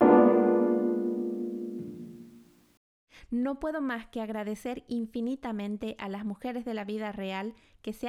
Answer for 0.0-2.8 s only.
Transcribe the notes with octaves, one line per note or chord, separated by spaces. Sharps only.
G#3 A#3 B3 D4 F4